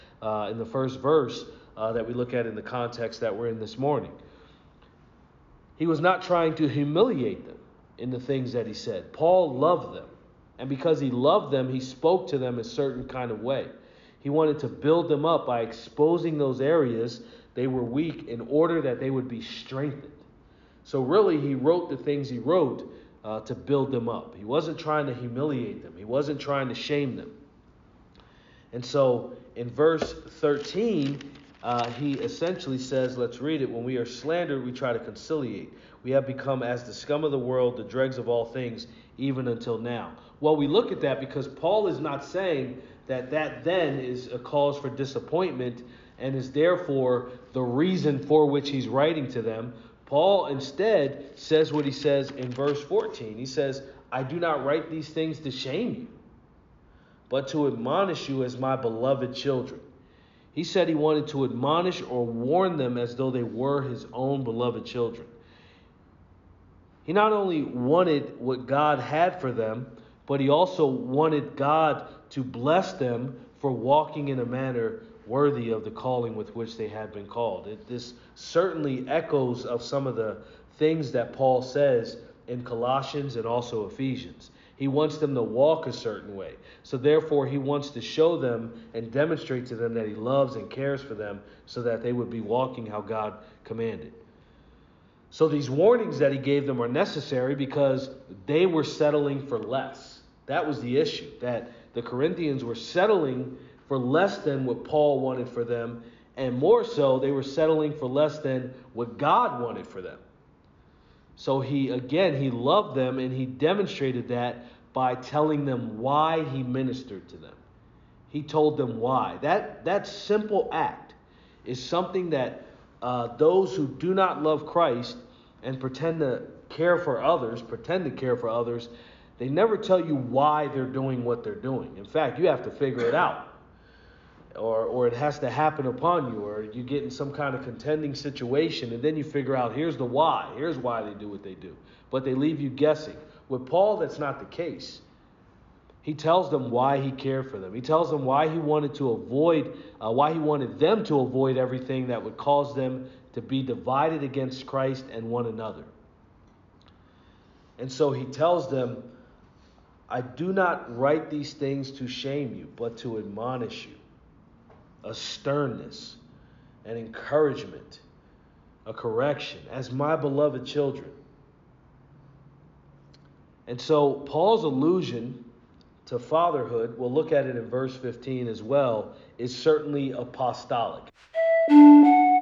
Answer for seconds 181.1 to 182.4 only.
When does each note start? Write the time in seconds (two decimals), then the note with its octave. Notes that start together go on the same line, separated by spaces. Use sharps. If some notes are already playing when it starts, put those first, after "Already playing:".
181.35 E5
181.69 D4
182.04 F#5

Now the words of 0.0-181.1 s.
uh, in the first verse uh, that we look at in the context that we're in this morning. He was not trying to humiliate them in the things that he said. Paul loved them. And because he loved them, he spoke to them a certain kind of way. He wanted to build them up by exposing those areas they were weak in order that they would be strengthened. So, really, he wrote the things he wrote uh, to build them up. He wasn't trying to humiliate them, he wasn't trying to shame them. And so, in verse 13, uh, he essentially says, let's read it. When we are slandered, we try to conciliate. We have become as the scum of the world, the dregs of all things, even until now. Well, we look at that because Paul is not saying that that then is a cause for disappointment and is therefore the reason for which he's writing to them. Paul instead says what he says in verse 14. He says, I do not write these things to shame you, but to admonish you as my beloved children. He said he wanted to admonish or warn them as though they were his own beloved children. He not only wanted what God had for them, but he also wanted God to bless them for walking in a manner worthy of the calling with which they had been called. It, this certainly echoes of some of the things that Paul says in Colossians and also Ephesians. He wants them to walk a certain way. So, therefore, he wants to show them and demonstrate to them that he loves and cares for them so that they would be walking how God commanded. So, these warnings that he gave them are necessary because they were settling for less. That was the issue, that the Corinthians were settling for less than what Paul wanted for them, and more so, they were settling for less than what God wanted for them. So he, again, he loved them and he demonstrated that by telling them why he ministered to them. He told them why. That, that simple act is something that uh, those who do not love Christ and pretend to care for others, pretend to care for others, they never tell you why they're doing what they're doing. In fact, you have to figure it out. Or, or it has to happen upon you, or you get in some kind of contending situation, and then you figure out here's the why, here's why they do what they do. But they leave you guessing. With Paul, that's not the case. He tells them why he cared for them. He tells them why he wanted to avoid, uh, why he wanted them to avoid everything that would cause them to be divided against Christ and one another. And so he tells them I do not write these things to shame you, but to admonish you. A sternness, an encouragement, a correction, as my beloved children. And so, Paul's allusion to fatherhood, we'll look at it in verse 15 as well, is certainly apostolic.